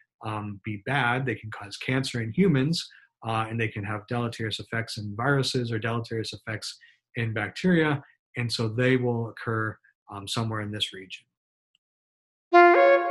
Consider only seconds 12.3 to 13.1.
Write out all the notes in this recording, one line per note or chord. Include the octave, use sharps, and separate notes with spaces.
F4
C#5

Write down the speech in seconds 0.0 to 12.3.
um, be bad, they can cause cancer in humans, uh, and they can have deleterious effects in viruses or deleterious effects in bacteria, and so they will occur um, somewhere in this region.